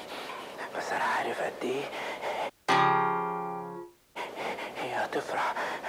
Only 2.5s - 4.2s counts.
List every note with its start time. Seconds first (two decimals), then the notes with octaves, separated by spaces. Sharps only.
2.68 C#3 F3 G4 A#5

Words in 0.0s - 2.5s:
بس أنا عارف قد إيه